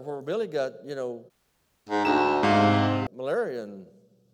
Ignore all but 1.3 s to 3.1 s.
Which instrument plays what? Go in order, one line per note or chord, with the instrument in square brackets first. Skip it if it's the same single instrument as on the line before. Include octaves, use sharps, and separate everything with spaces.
[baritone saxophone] G#2
[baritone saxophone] D2 [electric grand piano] E7
[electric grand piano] G#2 F5
[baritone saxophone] C3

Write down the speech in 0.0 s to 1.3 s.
where Billy got, you know,